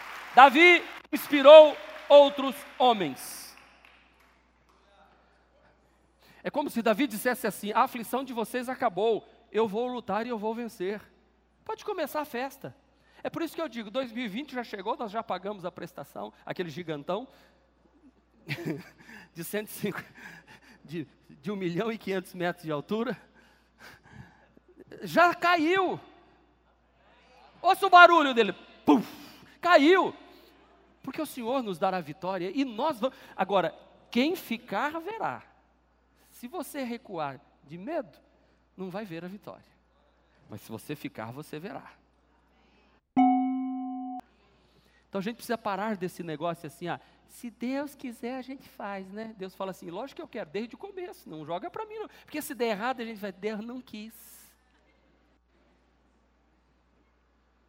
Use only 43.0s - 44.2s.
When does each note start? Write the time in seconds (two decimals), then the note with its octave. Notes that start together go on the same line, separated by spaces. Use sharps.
43.17 C4 F#5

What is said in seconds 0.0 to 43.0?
Davi inspirou outros homens. É como se Davi dissesse assim: a aflição de vocês acabou, eu vou lutar e eu vou vencer. Pode começar a festa. É por isso que eu digo, 2020 já chegou, nós já pagamos a prestação, aquele gigantão de 105, de, de 1 milhão e 500 metros de altura. Já caiu. Ouça o barulho dele. Puf, caiu. Porque o Senhor nos dará vitória e nós vamos. Agora, quem ficar verá. Se você recuar de medo, não vai ver a vitória. Mas se você ficar, você verá.